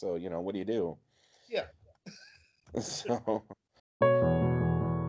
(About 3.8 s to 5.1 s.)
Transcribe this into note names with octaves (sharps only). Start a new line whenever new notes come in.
B2 C#5
E2
B2
E2
E2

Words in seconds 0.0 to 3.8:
So, you know, what do you do? Yeah. so,